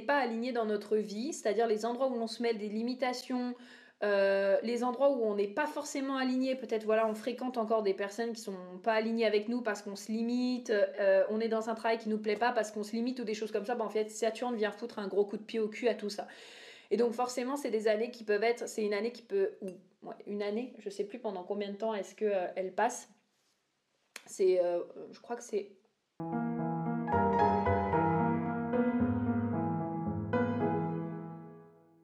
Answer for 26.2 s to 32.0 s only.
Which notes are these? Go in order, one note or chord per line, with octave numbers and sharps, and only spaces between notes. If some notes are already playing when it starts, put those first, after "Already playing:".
Already playing: E3
A#3
E3
A#3
G#5
G2 A#4 A#5
A#5
G2 G#4 G#5
G2 B4 B5
E3 A#4 A#5
A#3
A#3
A#3 B3 B4
G#2
A#3
E3
E3
G#2
A#3 B3 B4
E3 G#4